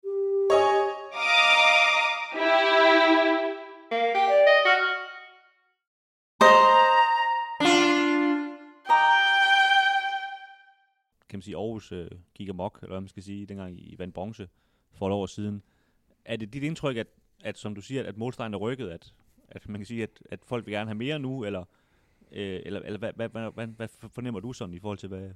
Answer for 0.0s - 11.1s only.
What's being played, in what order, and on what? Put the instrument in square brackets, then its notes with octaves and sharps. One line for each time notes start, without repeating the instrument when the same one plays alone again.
[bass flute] G4
[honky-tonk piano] C#5 D#5 G#5
[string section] D#5 F5 A#5 D6 D#6
E4 G4
[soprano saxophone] A#3
[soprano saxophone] G4 [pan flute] G5
[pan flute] D5
[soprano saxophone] D#5
[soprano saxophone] F#4 [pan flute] F6
[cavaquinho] C5 D#5 [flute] A#5
[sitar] D4 F4
[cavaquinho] D#5 A#5 D6 [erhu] G5